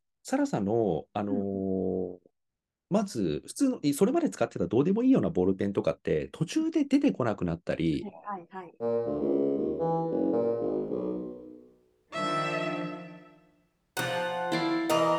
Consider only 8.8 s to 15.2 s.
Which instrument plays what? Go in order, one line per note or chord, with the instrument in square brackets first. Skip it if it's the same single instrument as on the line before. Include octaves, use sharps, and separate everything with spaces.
[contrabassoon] A#2
D2
C#2
D#2
E3
F#1
A#2
G#1
B1
[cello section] D#3 F3 D4 [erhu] E5
[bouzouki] F3 F#5
[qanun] E4 D5 F5
[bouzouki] E3 A#4 D#5